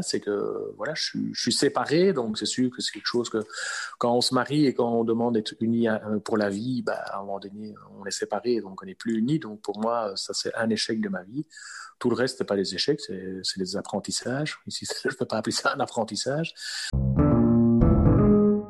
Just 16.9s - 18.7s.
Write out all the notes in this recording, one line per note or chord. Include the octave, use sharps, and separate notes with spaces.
C2
E2 D3
A#2
D#1 G#1 C#2 E3
G#1 B2 D3 E3
G#3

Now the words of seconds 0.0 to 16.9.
C'est que voilà, je suis, je suis séparé, donc c'est sûr que c'est quelque chose que quand on se marie et quand on demande d'être unis pour la vie, bah, à un moment donné, on est séparé, donc on n'est plus unis. Donc pour moi, ça c'est un échec de ma vie. Tout le reste, c'est pas des échecs, c'est des apprentissages. Ici, je ne peux pas appeler ça un apprentissage.